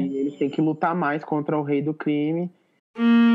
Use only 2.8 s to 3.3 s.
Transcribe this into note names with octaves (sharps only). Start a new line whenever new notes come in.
A#3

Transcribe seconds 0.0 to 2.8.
eles têm que lutar mais contra o rei do crime.